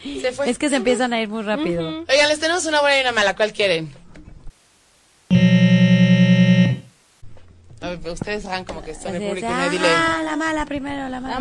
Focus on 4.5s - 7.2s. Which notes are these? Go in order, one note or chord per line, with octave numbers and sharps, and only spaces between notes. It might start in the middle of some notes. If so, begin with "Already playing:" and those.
B2 F3 F#3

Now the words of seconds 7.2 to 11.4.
A ver, ustedes hagan como que están en es, público y me dile. ah, la mala primero, la mala.